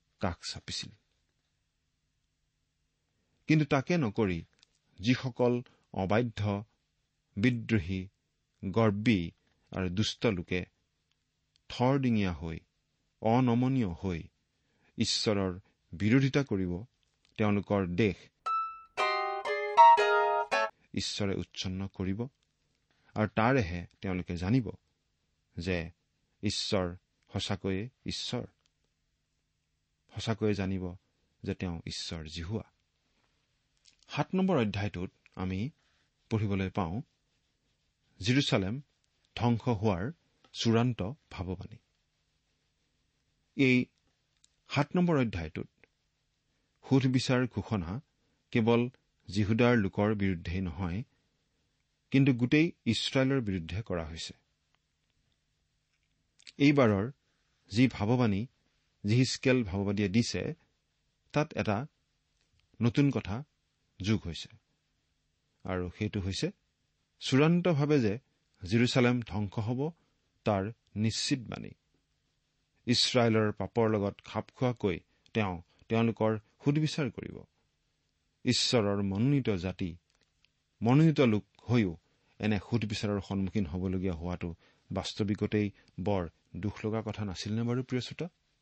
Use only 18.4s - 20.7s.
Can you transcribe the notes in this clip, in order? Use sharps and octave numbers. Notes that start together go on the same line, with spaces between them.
E6
F#4 G4 D#5 C6
G#4 D5 C6
E5 A#5 C#6
G#4 A#4 D#5 F5
A3 A4 C#5 G#5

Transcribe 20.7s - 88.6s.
ঈশ্বৰে উচ্ছন্ন কৰিব আৰু তাৰেহে তেওঁলোকে জানিব যে ঈশ্বৰ সঁচাকৈয়ে ঈশ্বৰ। সঁচাকৈয়ে জানিব যে তেওঁ ঈশ্বৰ জিহুৱা। সাত নম্বৰ অধ্যায়টোত আমি পঢ়িবলৈ পাওঁ জিৰচালেম ধ্বংস হোৱাৰ চূড়ান্ত ভাৱবাণী এই সাত নম্বৰ অধ্যায়টোত সুধবিচাৰ ঘোষণা কেৱল জিহুদাৰ লোকৰ বিৰুদ্ধেই নহয় কিন্তু গোটেই ইছৰাইলৰ বিৰুদ্ধে কৰা হৈছে। এইবাৰৰ যি ভাৱবাণী জিহিচকেল ভাৱবাদীয়ে দিছে তাত এটা নতুন কথা যোগ হৈছে। আৰু সেইটো হৈছে চূড়ান্তভাৱে যে জিৰচালেম ধ্বংস হ'ব তাৰ নিশ্চিত বাণী। ইছৰাইলৰ পাপৰ লগত খাপ খোৱাকৈ তেওঁ তেওঁলোকৰ সুদবিচাৰ কৰিব। ঈশ্বৰৰ মনোনীত জাতি মনোনীত লোক হৈও এনে সুদবিচাৰৰ সন্মুখীন হ'বলগীয়া হোৱাটো বাস্তৱিকতেই বৰ দুখ লগা কথা নাছিল নে বাৰু প্ৰিয় শ্ৰোতা?